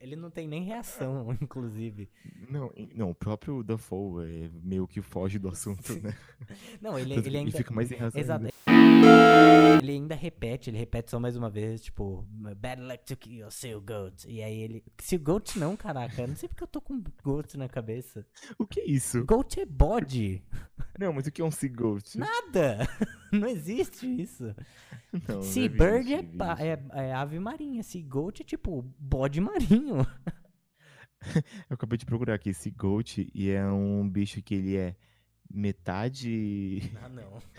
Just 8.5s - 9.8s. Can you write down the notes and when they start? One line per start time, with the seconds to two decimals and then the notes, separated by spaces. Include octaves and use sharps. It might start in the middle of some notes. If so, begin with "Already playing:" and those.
8.68 E2 A#3 C#4 E4
9.03 A4 F5
9.33 D#4